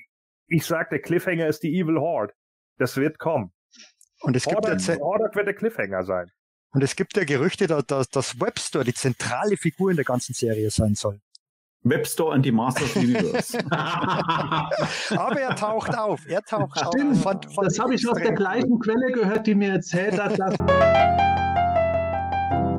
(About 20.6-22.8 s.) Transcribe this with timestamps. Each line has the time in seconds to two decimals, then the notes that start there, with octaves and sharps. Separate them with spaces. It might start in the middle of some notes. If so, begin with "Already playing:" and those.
Already playing: F2 C3 F3 G#3
20.68 C#5
20.81 E5
20.94 G5
20.99 F5
21.18 G5
21.37 G5
21.56 F5
21.76 E5
21.94 E5
22.13 G5
22.32 G5
22.51 F2 C3 E3 G3 F5